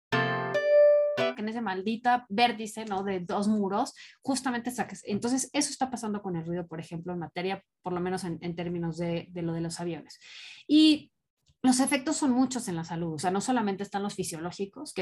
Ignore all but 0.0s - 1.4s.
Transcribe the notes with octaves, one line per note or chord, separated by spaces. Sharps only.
C3 F3 A#3 G4 A4
D5
B3 G4 B4 D#5 E5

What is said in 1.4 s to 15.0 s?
que en ese maldita vértice, ¿no? De dos muros, justamente saques. Entonces, eso está pasando con el ruido, por ejemplo, en materia, por lo menos en, en términos de, de lo de los aviones. Y los efectos son muchos en la salud, o sea, no solamente están los fisiológicos, que